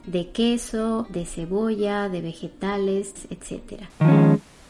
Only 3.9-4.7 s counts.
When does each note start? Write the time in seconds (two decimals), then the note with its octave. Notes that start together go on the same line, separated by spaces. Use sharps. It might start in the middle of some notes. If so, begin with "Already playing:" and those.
4.01 D#3
4.05 F3
4.08 C#4
4.11 G#3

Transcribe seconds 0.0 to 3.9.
de queso, de cebolla, de vegetales, etc.